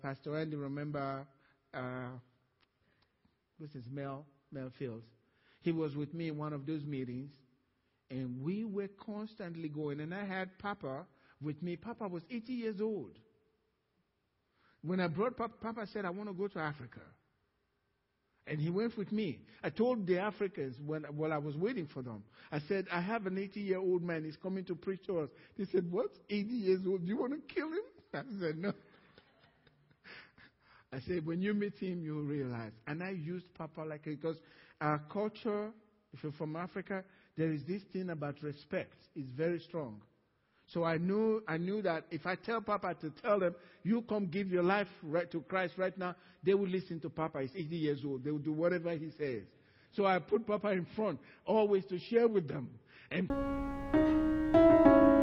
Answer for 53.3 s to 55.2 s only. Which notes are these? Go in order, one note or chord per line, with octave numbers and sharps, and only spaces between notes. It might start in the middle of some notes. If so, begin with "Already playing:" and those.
Already playing: C#4
D#4
E4
D#4
C#4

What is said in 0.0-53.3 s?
Pastor Andy remember, uh, what's his Mel, Mel Fields. He was with me in one of those meetings, and we were constantly going. And I had Papa with me. Papa was 80 years old. When I brought Papa, Papa said, I want to go to Africa. And he went with me. I told the Africans when, while I was waiting for them, I said, I have an 80 year old man. He's coming to preach to us. They said, What? 80 years old? Do you want to kill him? I said, No. I said, When you meet him, you'll realize. And I used Papa like because our culture, if you're from Africa, there is this thing about respect. It's very strong. So I knew, I knew that if I tell Papa to tell them, you come give your life right to Christ right now, they will listen to Papa. He's 80 years old. They will do whatever he says. So I put Papa in front, always to share with them. And